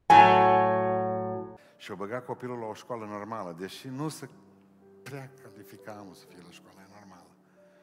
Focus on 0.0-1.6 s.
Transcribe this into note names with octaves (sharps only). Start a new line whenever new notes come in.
A2 F#3 G#5